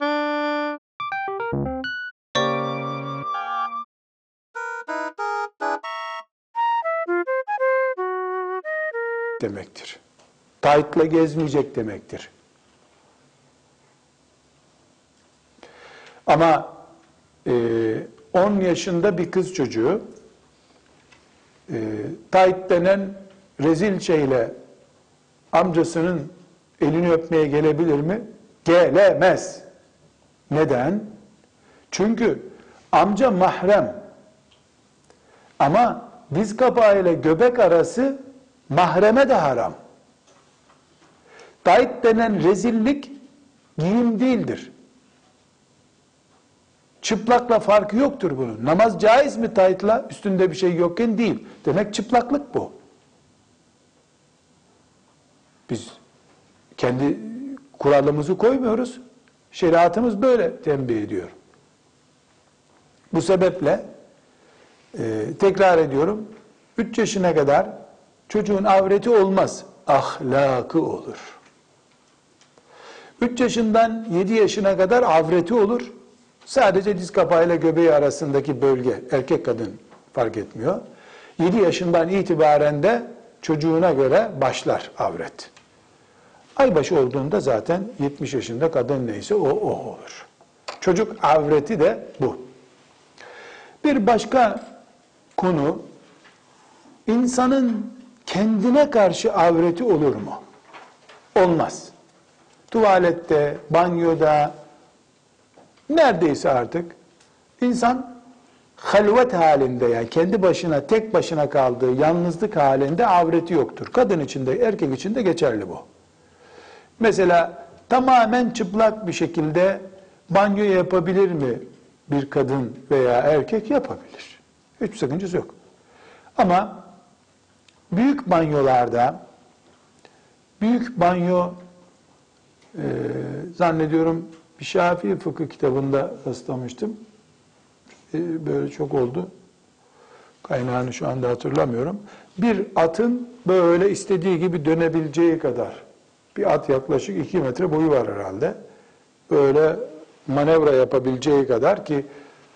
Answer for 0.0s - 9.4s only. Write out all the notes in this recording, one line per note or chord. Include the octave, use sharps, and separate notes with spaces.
D4
D6
G5
G4
A#4
C#2
C4
F#6
C#3 A#3 G4 C5 D5 C#6 D6
F5 G5 G#5
A#4 B4
D#4 E4 B4
G#4 A#4
D4 E4 G#4 B4
E5 A#5 C#6
A#5
E5
F4
C5
G#5
C5
F#4
D#5
A#4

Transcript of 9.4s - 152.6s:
demektir. Taytla gezmeyecek demektir. Ama e, 10 yaşında bir kız çocuğu e, tayt denen rezil şeyle amcasının elini öpmeye gelebilir mi? Gelemez. Neden? Çünkü amca mahrem. Ama diz kapağı ile göbek arası mahreme de haram. Tayt denen rezillik giyim değildir. Çıplakla farkı yoktur bunun. Namaz caiz mi taytla? Üstünde bir şey yokken değil. Demek çıplaklık bu. Biz kendi kuralımızı koymuyoruz. Şeriatımız böyle tembih ediyor. Bu sebeple e, tekrar ediyorum 3 yaşına kadar çocuğun avreti olmaz. Ahlakı olur. 3 yaşından 7 yaşına kadar avreti olur. Sadece diz kapağıyla göbeği arasındaki bölge erkek kadın fark etmiyor. 7 yaşından itibaren de çocuğuna göre başlar avret. Aybaşı olduğunda zaten 70 yaşında kadın neyse o o olur. Çocuk avreti de bu. Bir başka konu insanın kendine karşı avreti olur mu? Olmaz. Tuvalette, banyoda, neredeyse artık insan halvet halinde yani kendi başına, tek başına kaldığı yalnızlık halinde avreti yoktur. Kadın için de erkek için de geçerli bu. Mesela tamamen çıplak bir şekilde banyo yapabilir mi bir kadın veya erkek? Yapabilir. Hiç sakıncası yok. Ama büyük banyolarda büyük banyo e, zannediyorum bir Şafii fıkıh kitabında rastlamıştım. E, böyle çok oldu. Kaynağını şu anda hatırlamıyorum. Bir atın böyle istediği gibi dönebileceği kadar bir at yaklaşık 2 metre boyu var herhalde. Böyle manevra yapabileceği kadar ki